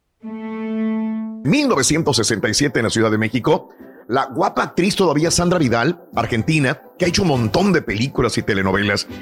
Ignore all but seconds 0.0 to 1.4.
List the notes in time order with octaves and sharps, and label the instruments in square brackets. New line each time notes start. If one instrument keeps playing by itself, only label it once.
[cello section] A3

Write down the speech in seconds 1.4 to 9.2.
1967 en la Ciudad de México. La guapa actriz todavía Sandra Vidal, argentina, que ha hecho un montón de películas y telenovelas.